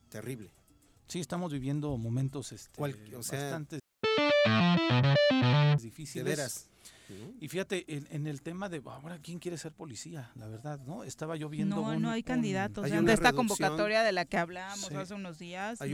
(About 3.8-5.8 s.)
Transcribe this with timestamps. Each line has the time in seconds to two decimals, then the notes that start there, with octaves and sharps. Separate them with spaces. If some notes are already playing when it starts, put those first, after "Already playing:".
4.04 A4
4.18 D4
4.30 D5
4.45 A2
4.61 F3
4.77 E4
4.90 B2
5.03 C#3
5.16 D5
5.31 C4
5.42 B2
5.54 D3